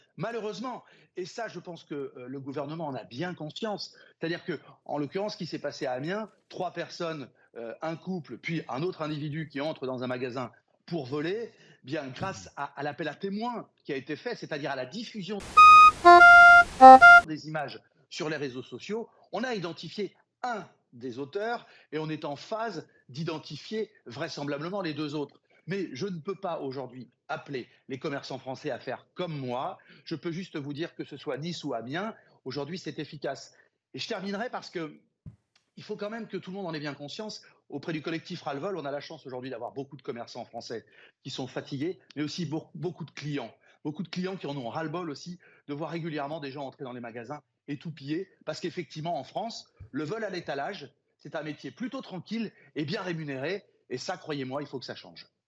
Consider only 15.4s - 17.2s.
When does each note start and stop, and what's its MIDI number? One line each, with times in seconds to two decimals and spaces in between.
15.57 15.88 87
16.05 16.18 65
16.20 16.61 77
16.81 16.95 60
17.02 17.18 77